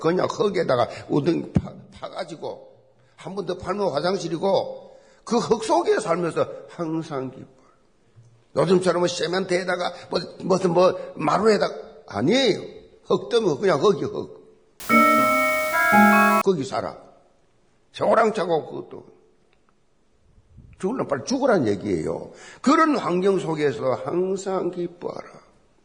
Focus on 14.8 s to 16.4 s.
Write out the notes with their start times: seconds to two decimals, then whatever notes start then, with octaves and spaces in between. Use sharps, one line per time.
14.89 A#3 D4 D#5 E6 C#7
15.18 C4
15.73 E4 F5
15.92 G#3 F#4 G#5
16.13 C#6